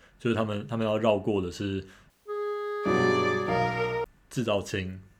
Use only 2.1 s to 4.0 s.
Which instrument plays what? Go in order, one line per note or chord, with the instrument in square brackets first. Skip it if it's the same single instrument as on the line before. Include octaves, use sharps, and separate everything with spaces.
[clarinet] G#4
[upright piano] G2 B2 F#3 [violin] D5
[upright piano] B1 F5 [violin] A#4